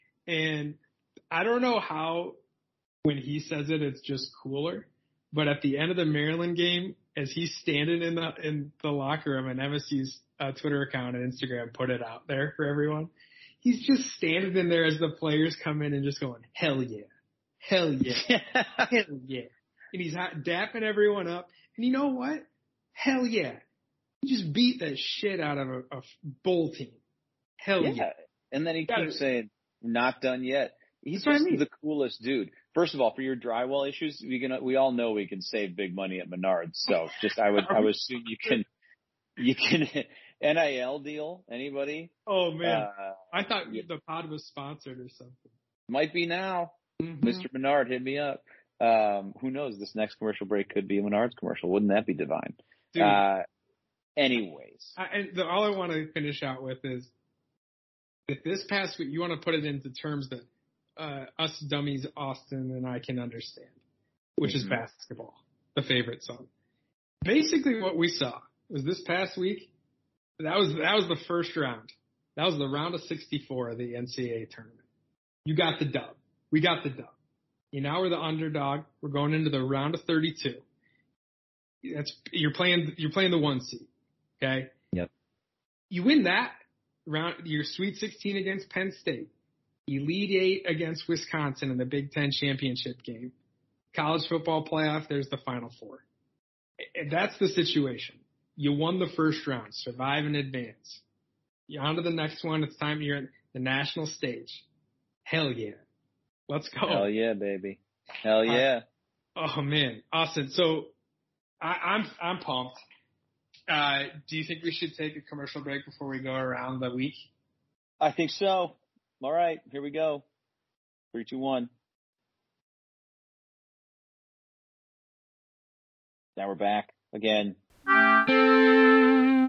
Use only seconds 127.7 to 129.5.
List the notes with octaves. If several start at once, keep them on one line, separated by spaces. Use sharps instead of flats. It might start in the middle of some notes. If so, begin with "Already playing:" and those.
A3 C#4 G4
C4 A4